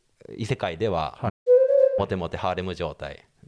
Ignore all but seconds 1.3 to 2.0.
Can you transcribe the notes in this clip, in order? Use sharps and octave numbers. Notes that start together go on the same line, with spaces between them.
B4
C5
C#5
C5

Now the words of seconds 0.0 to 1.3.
異世界でははい。